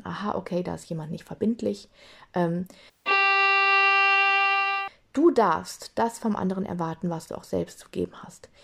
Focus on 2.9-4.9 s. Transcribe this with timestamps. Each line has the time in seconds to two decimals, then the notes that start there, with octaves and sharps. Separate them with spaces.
3.07 G4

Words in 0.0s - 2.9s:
Aha, okay, da ist jemand nicht verbindlich. Ähm,